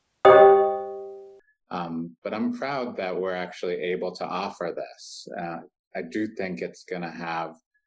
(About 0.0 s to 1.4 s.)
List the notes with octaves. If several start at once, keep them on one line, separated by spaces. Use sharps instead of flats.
G4 C5 D#5 G5 D#6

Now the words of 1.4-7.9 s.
Um, but I'm proud that we're actually able to offer this. Uh, I do think it's going to have